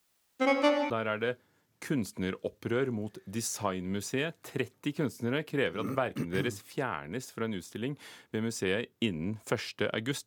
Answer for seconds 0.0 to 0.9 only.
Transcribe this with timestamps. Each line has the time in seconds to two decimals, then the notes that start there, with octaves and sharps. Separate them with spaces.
0.41 C4
0.47 C#4
0.63 D4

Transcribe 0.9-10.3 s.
Der er det kunstneropprør mot Designmuseet. 30 kunstnere krever at verkene deres fjernes fra en utstilling ved museet innen 1.8.